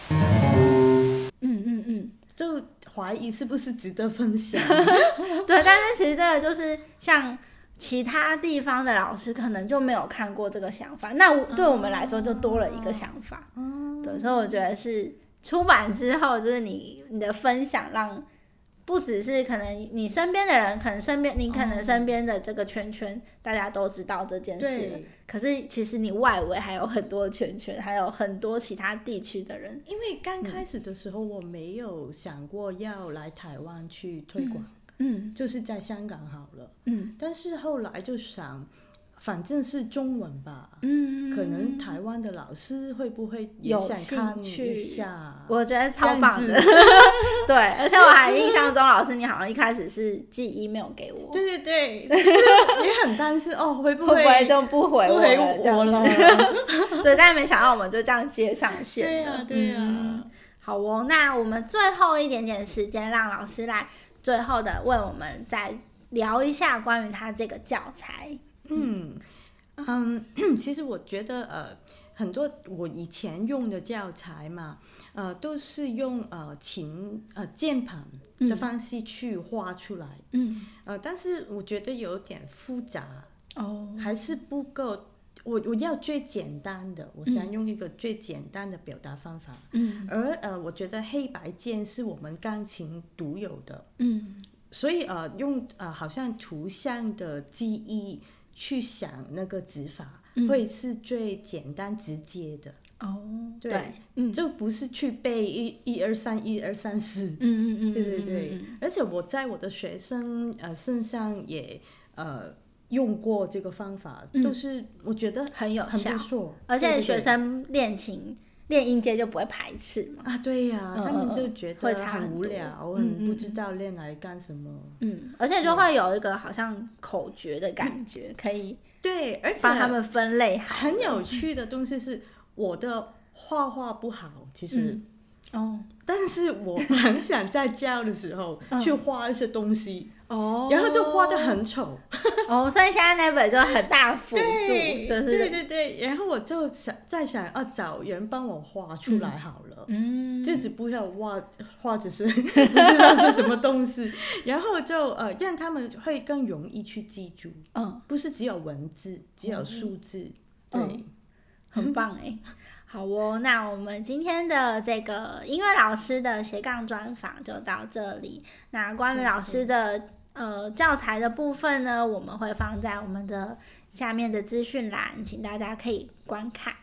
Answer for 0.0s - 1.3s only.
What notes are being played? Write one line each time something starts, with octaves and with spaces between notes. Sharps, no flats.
D#3
G#2
A2
C#3
C3